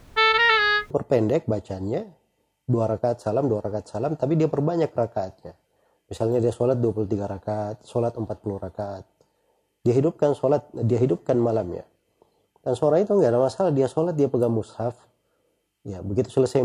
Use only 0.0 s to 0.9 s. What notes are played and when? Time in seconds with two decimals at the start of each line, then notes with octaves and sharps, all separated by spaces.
0.17 A4
0.33 A4
0.38 A#4
0.50 A4
0.59 G#4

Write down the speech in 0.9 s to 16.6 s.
perpendek bacanya, dua rakaat salam, dua rakaat salam, tapi dia perbanyak rakaatnya. Misalnya dia sholat 23 rakaat, sholat 40 rakaat. Dia hidupkan sholat, dia hidupkan malamnya. Dan seorang itu nggak ada masalah, dia sholat, dia pegang mushaf. Ya, begitu selesai